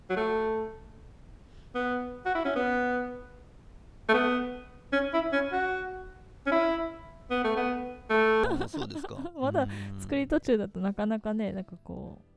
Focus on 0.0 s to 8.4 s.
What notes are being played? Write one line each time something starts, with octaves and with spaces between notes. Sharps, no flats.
F#3
A3
B3
F#4
E4
C#4
B3
A3
B3
C#4
E4
C#4
F#4
C#4
E4
B3
A3
B3
A3